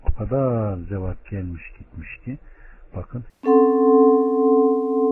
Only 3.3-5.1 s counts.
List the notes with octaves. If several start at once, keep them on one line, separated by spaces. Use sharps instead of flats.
C4 C#4 A4 F#5 C6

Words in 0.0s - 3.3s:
o kadar cevap gelmiş gitmiş ki bakın